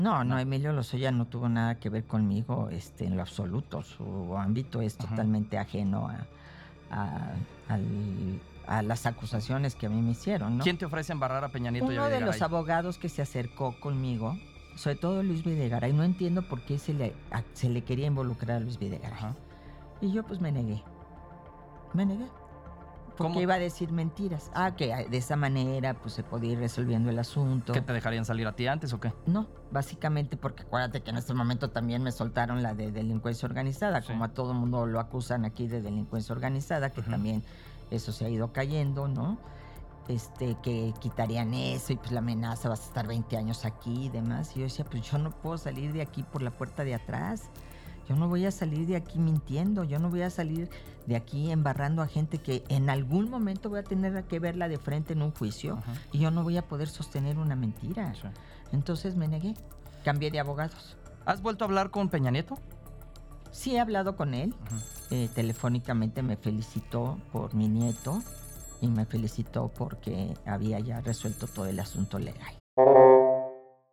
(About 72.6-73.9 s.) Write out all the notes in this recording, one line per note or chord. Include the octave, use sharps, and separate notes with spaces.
C3
C#3
C3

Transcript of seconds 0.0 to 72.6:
No, no, Emilio Lozoya no tuvo nada que ver conmigo este, en lo absoluto. Su ámbito es Ajá. totalmente ajeno a, a- al- a las acusaciones que a mí me hicieron. ¿no? ¿Quién te ofrece embarrar a Peña Nieto y a Uno de los Videgaray? abogados que se acercó conmigo, sobre todo Luis Videgaray, no entiendo por qué se le, a- se le quería involucrar a Luis Videgaray. Ajá. Y yo pues me negué. Me negué. Porque iba a decir mentiras. Ah, que de esa manera pues se podía ir resolviendo el asunto. ¿Que te dejarían salir a ti antes o qué? No, básicamente porque acuérdate que en este momento también me soltaron la de delincuencia organizada, como a todo mundo lo acusan aquí de delincuencia organizada, que también eso se ha ido cayendo, ¿no? Este, que quitarían eso y pues la amenaza vas a estar 20 años aquí y demás. Y yo decía, pues yo no puedo salir de aquí por la puerta de atrás. Yo no voy a salir de aquí mintiendo, yo no voy a salir de aquí embarrando a gente que en algún momento voy a tener que verla de frente en un juicio y yo no voy a poder sostener una mentira. Entonces me negué, cambié de abogados. ¿Has vuelto a hablar con Peña Nieto? Sí, he hablado con él. Eh, telefónicamente me felicitó por mi nieto y me felicitó porque había ya resuelto todo el asunto legal.